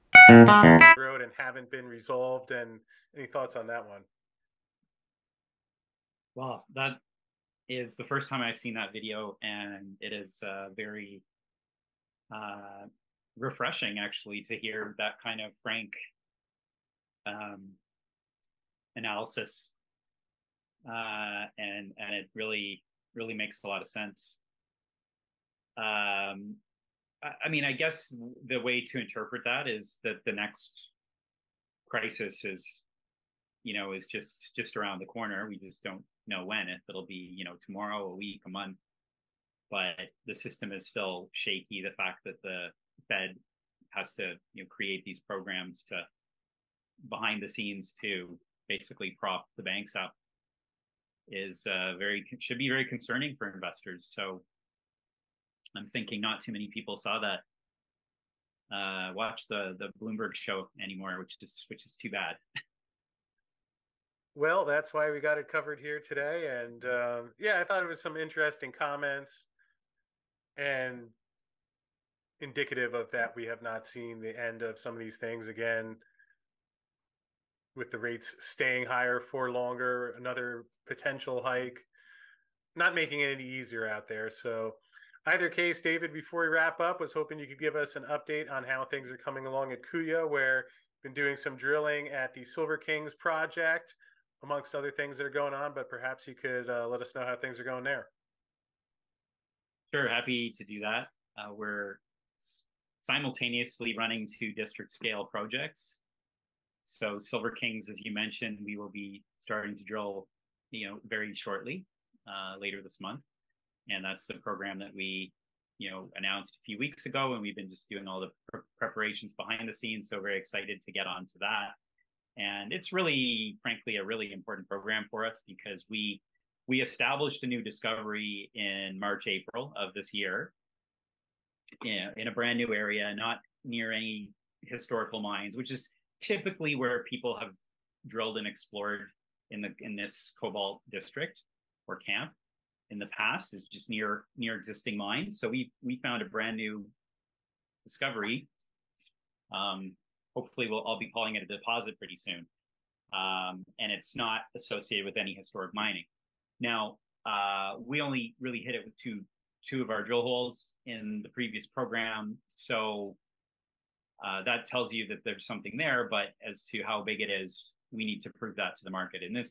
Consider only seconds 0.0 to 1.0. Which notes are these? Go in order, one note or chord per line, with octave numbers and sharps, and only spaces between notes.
F#5
A#2
G#3
E2
E4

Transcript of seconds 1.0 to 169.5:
road and haven't been resolved. And any thoughts on that one? Well, that is the first time I've seen that video, and it is uh, very uh, refreshing, actually, to hear that kind of frank um, analysis uh, and and it really really makes a lot of sense. Um, I, I mean, I guess the way to interpret that is that the next crisis is, you know, is just just around the corner. We just don't know when. If it'll be, you know, tomorrow, a week, a month. But the system is still shaky. The fact that the Fed has to, you know, create these programs to behind the scenes to basically prop the banks up is uh, very should be very concerning for investors. So I'm thinking not too many people saw that uh, watch the the Bloomberg show anymore, which is which is too bad. Well, that's why we got it covered here today, and um, yeah, I thought it was some interesting comments and indicative of that. We have not seen the end of some of these things again with the rates staying higher for longer, another potential hike, not making it any easier out there. So, either case, David, before we wrap up, was hoping you could give us an update on how things are coming along at Kuya, where been doing some drilling at the Silver Kings project, amongst other things that are going on. But perhaps you could uh, let us know how things are going there. Sure, happy to do that. Uh, we're simultaneously running two district scale projects so Silver Kings, as you mentioned, we will be starting to drill, you know, very shortly, uh, later this month, and that's the program that we, you know, announced a few weeks ago, and we've been just doing all the pr- preparations behind the scenes. So very excited to get onto that, and it's really, frankly, a really important program for us because we we established a new discovery in March, April of this year, in, in a brand new area, not near any historical mines, which is typically where people have drilled and explored in the in this cobalt district or camp in the past is just near near existing mines. So we we found a brand new discovery. Um, hopefully, we'll I'll be calling it a deposit pretty soon, um, and it's not associated with any historic mining. Now, uh, we only really hit it with two two of our drill holes in the previous program, so uh, that tells you that there's something there. But as to how big it is, we need to prove that to the market. In this